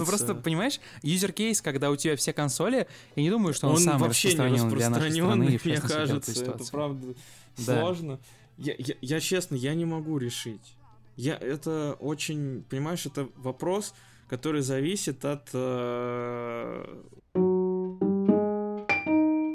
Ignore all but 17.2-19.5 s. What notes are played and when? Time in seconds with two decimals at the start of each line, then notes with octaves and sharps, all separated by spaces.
17.35 F#3
18.01 G3
18.28 G#3
18.89 D7
19.06 D#4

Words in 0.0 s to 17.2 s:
Ну просто, понимаешь, юзер кейс, когда у тебя все консоли, я не думаю, что он, он самый вообще распространенный для нашей страны. Мне кажется, это правда да. сложно. Я, я, я честно, я не могу решить. Я, это очень, понимаешь, это вопрос, который зависит от э,